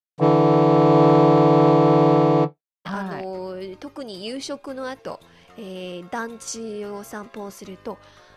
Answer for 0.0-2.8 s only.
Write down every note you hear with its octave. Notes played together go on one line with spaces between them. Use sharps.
D3 E3